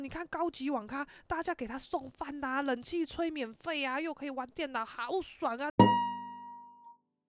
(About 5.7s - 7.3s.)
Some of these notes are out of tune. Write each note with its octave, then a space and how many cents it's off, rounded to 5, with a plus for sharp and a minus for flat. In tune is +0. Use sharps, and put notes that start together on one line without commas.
A#5 +30